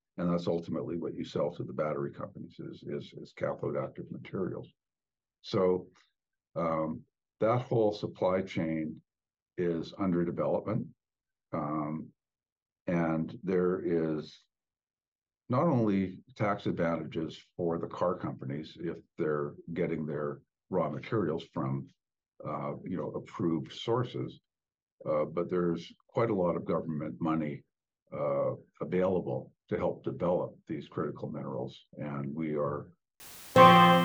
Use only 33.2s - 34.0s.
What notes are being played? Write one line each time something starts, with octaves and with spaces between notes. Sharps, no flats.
F3 C4 C5 C#6 D6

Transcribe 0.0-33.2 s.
And that's ultimately what you sell to the battery companies is, is, is cathode active materials. So um, that whole supply chain is under development. Um, and there is not only tax advantages for the car companies if they're getting their raw materials from uh, you know approved sources, uh, but there's quite a lot of government money uh, available to help develop these critical minerals, and we are